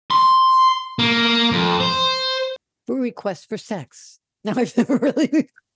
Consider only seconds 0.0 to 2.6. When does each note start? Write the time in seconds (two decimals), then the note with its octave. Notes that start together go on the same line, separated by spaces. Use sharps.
0.11 C6
0.99 A#3
1.52 F2
1.80 C5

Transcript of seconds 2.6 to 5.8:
for requests for sex. Now, I've never really,